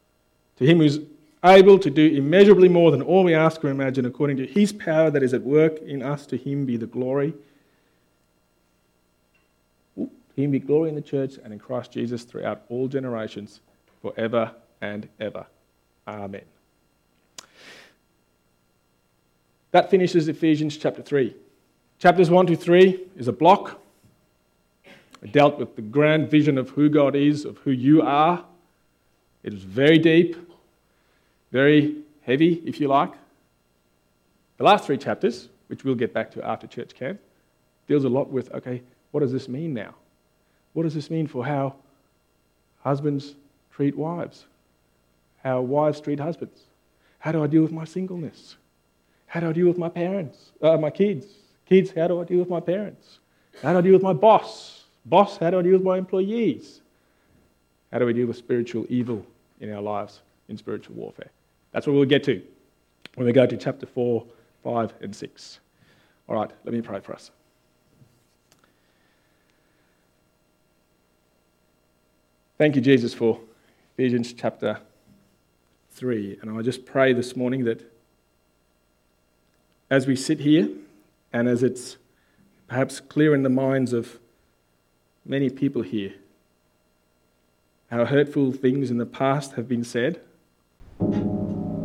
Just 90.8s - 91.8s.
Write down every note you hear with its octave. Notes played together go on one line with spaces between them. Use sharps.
A1 G2 E3 G#3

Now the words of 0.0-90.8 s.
To him who's able to do immeasurably more than all we ask or imagine, according to his power that is at work in us, to him be the glory. To him be glory in the church and in Christ Jesus throughout all generations, forever and ever. Amen. That finishes Ephesians chapter 3. Chapters 1 to 3 is a block it dealt with the grand vision of who God is, of who you are. It was very deep, very heavy, if you like. The last three chapters, which we'll get back to after church camp, deals a lot with okay, what does this mean now? What does this mean for how husbands treat wives, how wives treat husbands. How do I deal with my singleness? How do I deal with my parents, uh, my kids? Kids, how do I deal with my parents? How do I deal with my boss? Boss, how do I deal with my employees? How do we deal with spiritual evil in our lives, in spiritual warfare? That's what we'll get to when we go to chapter 4, 5, and 6. All right, let me pray for us. Thank you, Jesus, for Ephesians chapter 3. And I just pray this morning that as we sit here and as it's perhaps clear in the minds of many people here, how hurtful things in the past have been said,